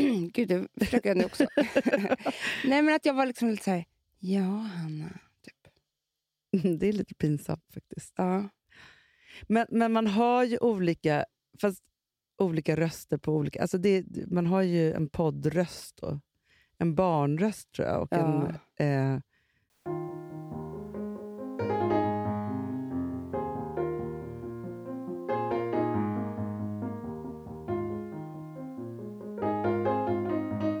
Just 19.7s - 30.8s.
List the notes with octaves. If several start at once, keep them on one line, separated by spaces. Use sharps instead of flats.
D#3 F4
D#3
D#3
D#2
G#3
G#3
G#3
C4
G#2 A#4
G#4
G#2 F4
D#4 G#4
G#2
G#2
C3
C3
F2
C3
D#2 G#4 C5
D#2
D#3 F4 A#4
D#2
A#2
A#2
F3
C4
F3
A#2 G#4 C5
A#2 F4 A#4
A#2 D#4 G#4
G#2
A#3
G#2
G#2
A#3
D#2
A#3
D#2
G#2 F4
G#3
D#3
D#3
C4
A#2
G#3
G#3
A#4
G#2 D#4 G#4
G#2 F4 A#4
C4 G#4 C5
G#2 F4
F4
C4 D#4
G#2
D#4